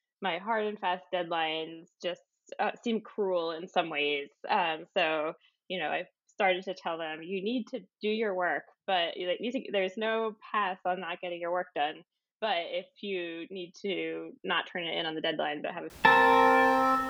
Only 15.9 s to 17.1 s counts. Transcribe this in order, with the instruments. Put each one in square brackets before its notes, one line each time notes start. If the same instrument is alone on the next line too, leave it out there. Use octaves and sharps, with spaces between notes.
[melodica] C4 [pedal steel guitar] A#4 A5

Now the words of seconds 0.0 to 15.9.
My hard and fast deadlines just uh, seem cruel in some ways. Um, so you know, I've started to tell them you need to do your work, but there's no pass on not getting your work done. But if you need to not turn it in on the deadline, but have a